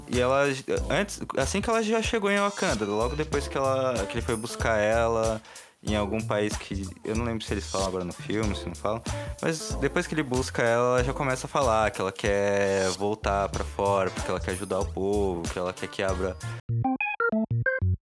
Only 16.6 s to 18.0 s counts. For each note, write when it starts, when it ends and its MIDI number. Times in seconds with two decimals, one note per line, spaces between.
16.69 16.82 46
16.85 16.96 60
17.01 17.14 80
17.20 17.29 70
17.32 17.44 57
17.51 17.62 46
17.66 17.78 72
17.82 17.94 42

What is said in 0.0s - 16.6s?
E ela. Antes, assim que ela já chegou em Wakanda, logo depois que, ela, que ele foi buscar ela em algum país que eu não lembro se eles falam agora no filme, se não falam, mas depois que ele busca ela, ela já começa a falar que ela quer voltar para fora, porque ela quer ajudar o povo, que ela quer que abra